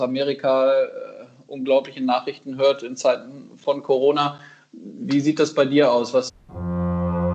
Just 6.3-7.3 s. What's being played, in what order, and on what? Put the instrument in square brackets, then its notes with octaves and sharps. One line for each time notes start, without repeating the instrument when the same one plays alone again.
[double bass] F2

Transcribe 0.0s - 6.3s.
Amerika äh, unglaubliche Nachrichten hört in Zeiten von Corona. Wie sieht das bei dir aus? Was